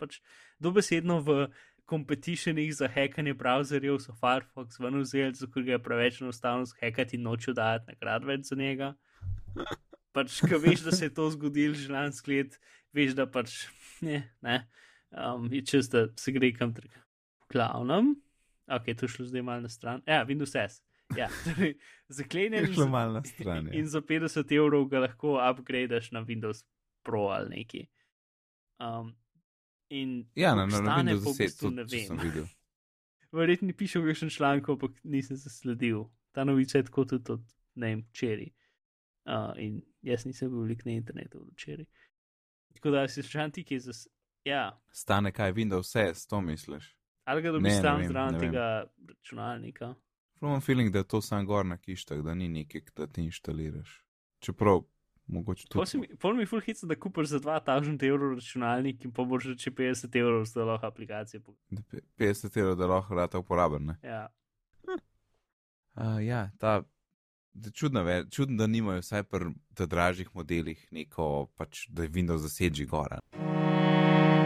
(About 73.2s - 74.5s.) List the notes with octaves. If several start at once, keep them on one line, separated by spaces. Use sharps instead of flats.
D#3 F#3